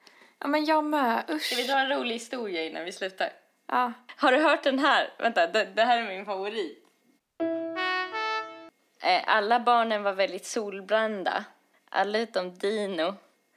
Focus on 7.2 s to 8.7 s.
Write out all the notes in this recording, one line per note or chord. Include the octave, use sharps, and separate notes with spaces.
E4
F#4
A4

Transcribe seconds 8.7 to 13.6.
Eh, alla barnen var väldigt solbrända. Alla utom Dino.